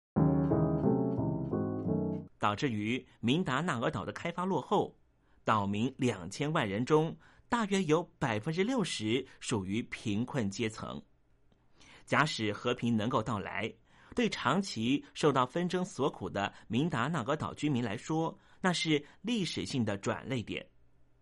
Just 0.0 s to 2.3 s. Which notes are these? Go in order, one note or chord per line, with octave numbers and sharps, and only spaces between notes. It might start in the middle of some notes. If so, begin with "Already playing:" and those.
D#2 C#3 F#3 C#4
D#2 C#3 E3 G#3 D#4
C3 F#3 A3 C#4
C#2 C3 E3
G#2 E3 C4 D#4 F#4
F#2 D#3 A3 C#4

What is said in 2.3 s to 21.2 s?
导致于明达纳俄岛的开发落后，岛民两千万人中，大约有百分之六十属于贫困阶层。假使和平能够到来，对长期受到纷争所苦的明达纳俄岛居民来说，那是历史性的转泪点。